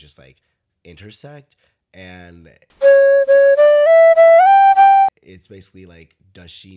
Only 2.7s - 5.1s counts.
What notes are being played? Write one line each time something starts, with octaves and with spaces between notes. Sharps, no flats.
C#5
C#5
D5
E5
E5
F#5
G5
G5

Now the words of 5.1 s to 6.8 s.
it's basically like does she